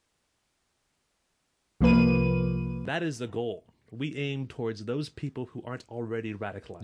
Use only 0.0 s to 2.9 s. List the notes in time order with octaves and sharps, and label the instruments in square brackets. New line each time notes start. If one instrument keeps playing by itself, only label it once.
[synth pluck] C2 F3 A#3 B4 D#7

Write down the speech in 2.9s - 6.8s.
That is the goal. We aim towards those people who aren't already radicalized.